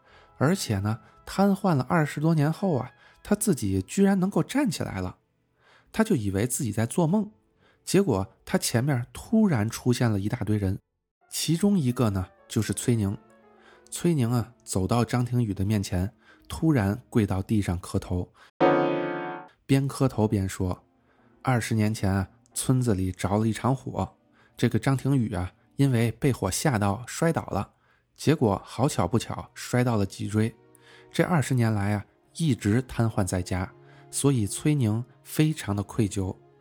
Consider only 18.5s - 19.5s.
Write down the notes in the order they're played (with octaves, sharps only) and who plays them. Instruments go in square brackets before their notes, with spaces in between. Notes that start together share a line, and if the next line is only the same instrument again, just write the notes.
[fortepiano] D3 D#3 F3 B3 C#4 D#4